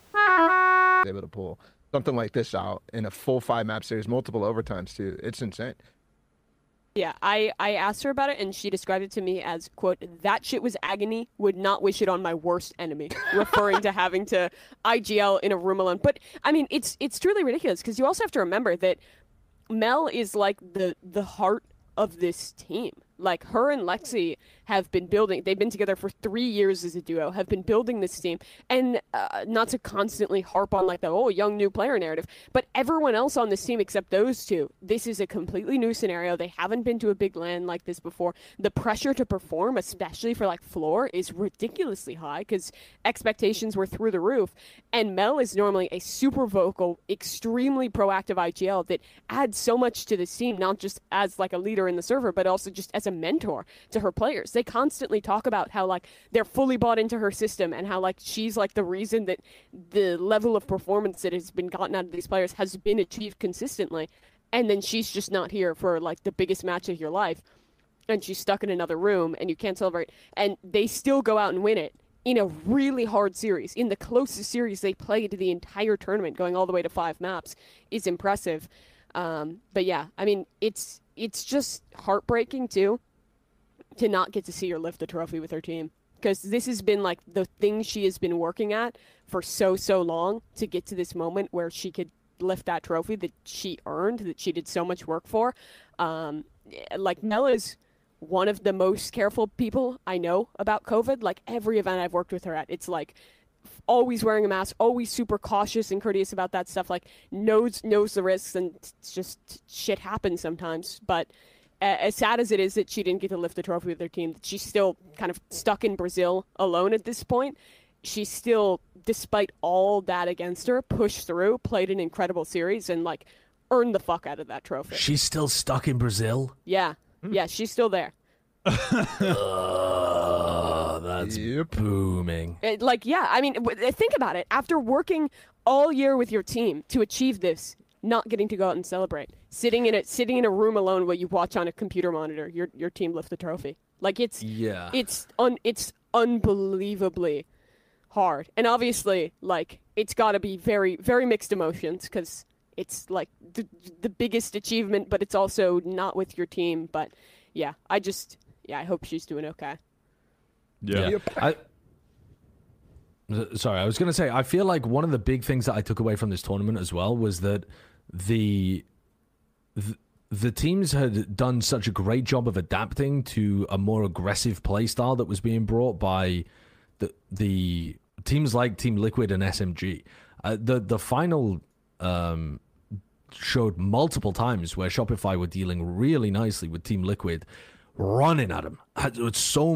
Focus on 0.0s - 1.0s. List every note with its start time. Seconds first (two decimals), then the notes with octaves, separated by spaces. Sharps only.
0.16 G#4
0.27 F#4
0.37 E4
0.48 F#4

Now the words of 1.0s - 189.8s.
able to pull something like this out in a full five map series, multiple overtimes too. It's insane. Yeah, I, I asked her about it and she described it to me as, quote, that shit was agony, would not wish it on my worst enemy, referring to having to IGL in a room alone. But I mean, it's it's truly ridiculous because you also have to remember that Mel is like the the heart of this team. Like her and Lexi have been building. They've been together for three years as a duo. Have been building this team, and uh, not to constantly harp on like the oh young new player narrative, but everyone else on this team except those two. This is a completely new scenario. They haven't been to a big LAN like this before. The pressure to perform, especially for like floor, is ridiculously high because expectations were through the roof. And Mel is normally a super vocal, extremely proactive IGL that adds so much to the team, not just as like a leader in the server, but also just as a mentor to her players. They constantly talk about how like they're fully bought into her system and how like she's like the reason that the level of performance that has been gotten out of these players has been achieved consistently. And then she's just not here for like the biggest match of your life. And she's stuck in another room and you can't celebrate. And they still go out and win it in a really hard series, in the closest series they played the entire tournament, going all the way to five maps, is impressive. Um, but yeah, I mean, it's it's just heartbreaking too, to not get to see her lift the trophy with her team because this has been like the thing she has been working at for so so long to get to this moment where she could lift that trophy that she earned that she did so much work for um, like Nella's one of the most careful people I know about COVID. Like every event I've worked with her at, it's like always wearing a mask, always super cautious and courteous about that stuff. Like knows knows the risks, and it's just shit happens sometimes. But uh, as sad as it is that she didn't get to lift the trophy with her team, that she's still kind of stuck in Brazil alone at this point. She still, despite all that against her, pushed through, played an incredible series, and like earned the fuck out of that trophy. She's still stuck in Brazil. Yeah, yeah, she's still there. Oh, that's Yep. booming. It- like, yeah, I mean, w- uh, think about it. After working all year with your team to achieve this, not getting to go out and celebrate, sitting in a sitting in a room alone while you watch on a computer monitor your your team lift the trophy. Like it's Yeah. it's un it's unbelievably hard, and obviously, like it's got to be very very mixed emotions because it's like the the biggest achievement, but it's also not with your team. But yeah, I just yeah, I hope she's doing okay. Yeah. I, sorry, I was going to say, I feel like one of the big things that I took away from this tournament as well was that the, the the teams had done such a great job of adapting to a more aggressive play style that was being brought by the the teams like Team Liquid and SMG. Uh, the the final um, showed multiple times where Shopify were dealing really nicely with Team Liquid, running at had with so